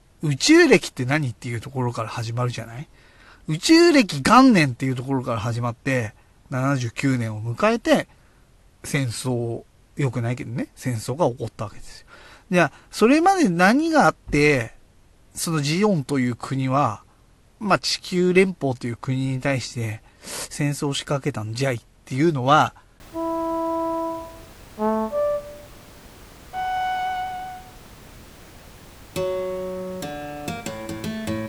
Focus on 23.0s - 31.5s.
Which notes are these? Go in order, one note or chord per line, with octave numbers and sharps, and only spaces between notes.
E4
A3
D5
F#5
F#3
D3
A#3
A2
A2
A3
A2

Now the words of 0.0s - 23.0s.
宇宙歴って何っていうところから始まるじゃない？宇宙歴元年っていうところから始まって、79年を迎えて、戦争、良くないけどね、戦争が起こったわけですよ。じゃあ、それまで何があって、そのジオンという国は、まあ、地球連邦という国に対して戦争を仕掛けたんじゃいっていうのは、